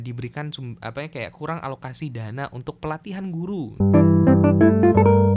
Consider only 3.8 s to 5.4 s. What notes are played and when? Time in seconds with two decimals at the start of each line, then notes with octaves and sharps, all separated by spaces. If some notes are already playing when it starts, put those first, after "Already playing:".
Already playing: G2
3.94 E3 D4
4.27 G2 C4
4.44 D4
4.61 A3 E4
4.83 F4
4.95 G2 A4
5.06 A#4